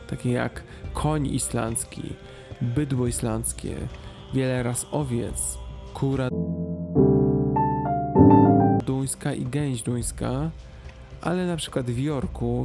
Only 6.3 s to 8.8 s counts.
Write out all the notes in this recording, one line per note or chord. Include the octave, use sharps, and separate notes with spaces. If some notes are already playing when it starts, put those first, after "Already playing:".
Already playing: F2 E3 A3
D2 C3 G3
A5
F5
A1 G2 D3 G3 C4 A5
A5
F5
G5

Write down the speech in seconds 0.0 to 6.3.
takie jak koń islandzki, bydło islandzkie, wiele ras owiec, kura